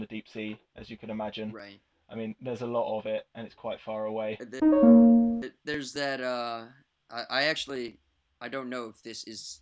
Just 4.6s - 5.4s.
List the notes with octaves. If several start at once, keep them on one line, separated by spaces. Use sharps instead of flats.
D#4
C#5
A#3